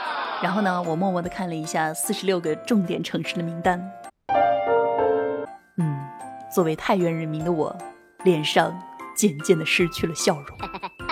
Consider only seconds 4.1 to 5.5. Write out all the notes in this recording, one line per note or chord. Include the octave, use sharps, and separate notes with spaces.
G5
D5 F5
A#4 D5
A4 C5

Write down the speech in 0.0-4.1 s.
然后呢，我默默的看了一下四十六个重点城市的名单，